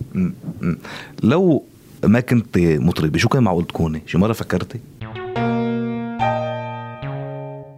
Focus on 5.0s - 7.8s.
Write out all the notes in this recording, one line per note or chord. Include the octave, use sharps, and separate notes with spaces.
A2
F#4
B2 A#3
A#2 D#5 G5 A5
C#3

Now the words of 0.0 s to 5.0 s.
مم. مم. لو ما كنت مطربة شو كان معقول تكوني؟ شي مرة فكرتي؟